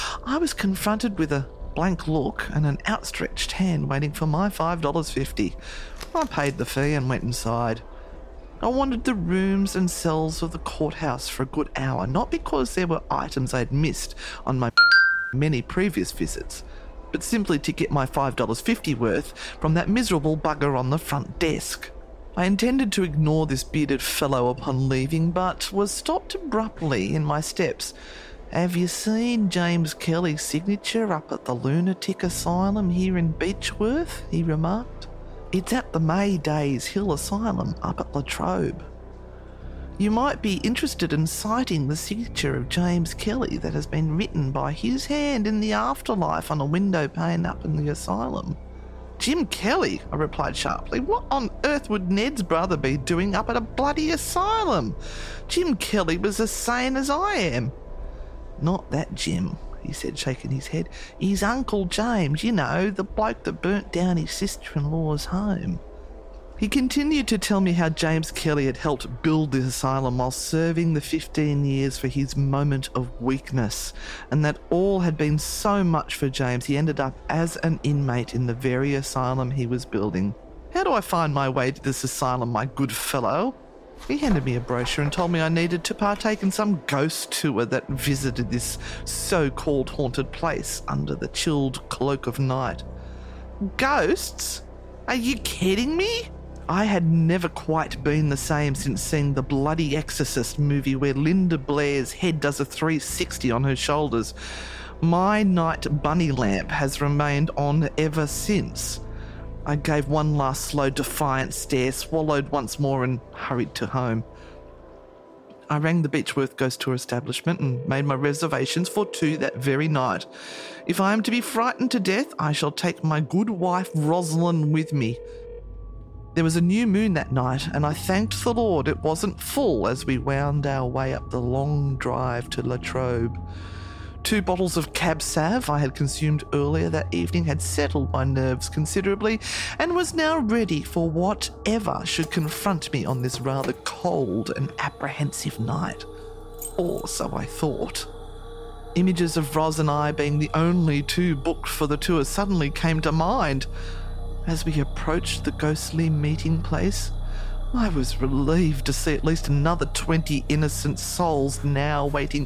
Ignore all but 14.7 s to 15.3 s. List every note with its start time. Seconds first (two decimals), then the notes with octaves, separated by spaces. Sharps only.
14.77 F6
14.92 G6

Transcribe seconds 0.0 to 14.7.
I was confronted with a blank look and an outstretched hand waiting for my $5.50. I paid the fee and went inside. I wandered the rooms and cells of the courthouse for a good hour, not because there were items I had missed on my